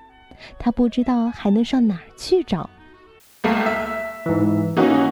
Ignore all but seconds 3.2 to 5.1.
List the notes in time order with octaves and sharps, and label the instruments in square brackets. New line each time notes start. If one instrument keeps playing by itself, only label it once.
[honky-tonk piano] C#2 A3 A#3
E5
[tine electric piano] G#2 E3
[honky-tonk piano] E3 D#4 F#4 [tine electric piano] A#3 C#4